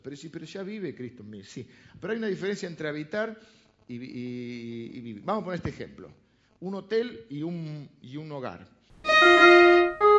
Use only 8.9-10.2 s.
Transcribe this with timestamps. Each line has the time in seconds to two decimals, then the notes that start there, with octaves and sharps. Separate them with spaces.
9.06 D#5
9.22 F4
9.37 F4
10.01 G#4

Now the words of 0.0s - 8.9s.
Pero sí, pero ya vive Cristo en mí, sí. Pero hay una diferencia entre habitar y, vivir. Vamos a poner este ejemplo. Un hotel y un, y un hogar.